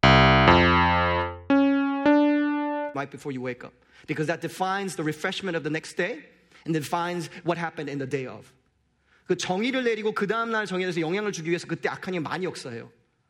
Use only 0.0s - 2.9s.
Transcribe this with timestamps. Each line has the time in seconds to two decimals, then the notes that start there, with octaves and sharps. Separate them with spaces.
0.03 C2
0.47 F2
1.50 C#4
2.06 D4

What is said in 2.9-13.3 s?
right before you wake up. Because that defines the refreshment of the next day and defines what happened in the day of. 그 정의를 내리고 그 다음 날 정의에서 영향을 주기 위해서 그때 악한 힘 많이 역사해요.